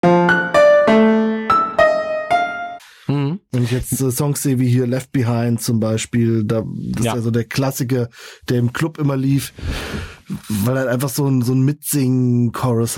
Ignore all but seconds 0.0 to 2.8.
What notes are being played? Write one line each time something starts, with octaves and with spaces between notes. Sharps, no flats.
F3
F#6
D5
A3
E6
D#5
F5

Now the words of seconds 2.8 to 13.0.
Mhm. Wenn ich jetzt äh, Songs sehe wie hier Left Behind zum Beispiel, da das Ja. ist ja so der Klassiker, der im Club immer lief, weil er einfach so ein so ein Mitsingen-Chorus